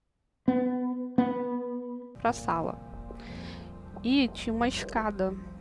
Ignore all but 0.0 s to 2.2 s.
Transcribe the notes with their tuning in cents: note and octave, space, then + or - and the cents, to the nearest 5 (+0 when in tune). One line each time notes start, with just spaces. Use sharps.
B3 +20
B3 -10